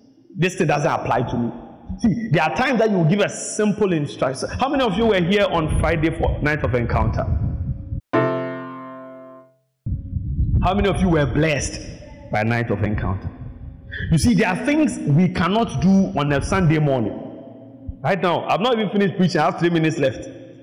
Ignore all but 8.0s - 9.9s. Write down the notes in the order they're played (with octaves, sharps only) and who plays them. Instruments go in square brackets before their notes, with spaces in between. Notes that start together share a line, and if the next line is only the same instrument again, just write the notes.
[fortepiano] C3 F3 A4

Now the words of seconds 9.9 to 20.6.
How many of you were blessed by night of encounter? You see, there are things we cannot do on a Sunday morning. Right now, I've not even finished preaching. I have three minutes left.